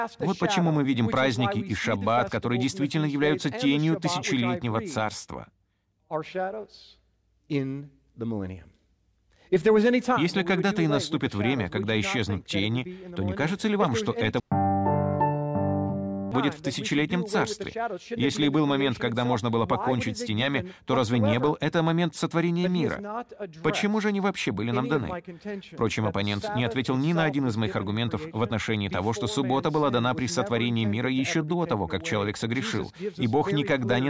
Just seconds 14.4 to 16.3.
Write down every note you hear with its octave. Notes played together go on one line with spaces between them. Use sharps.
G2 G5
D3 A5
D3 A5
G2
G2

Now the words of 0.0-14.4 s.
Вот почему мы видим праздники и шаббат, которые действительно являются тенью тысячелетнего царства. Если когда-то и наступит время, когда исчезнут тени, то не кажется ли вам, что это